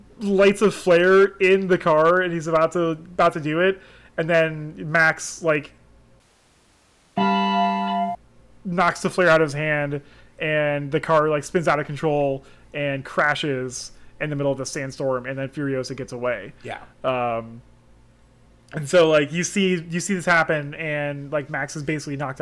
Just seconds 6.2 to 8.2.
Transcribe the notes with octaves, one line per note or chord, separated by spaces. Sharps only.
G3 F5 A5 B5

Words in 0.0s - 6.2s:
lights a flare in the car and he's about to about to do it. And then max like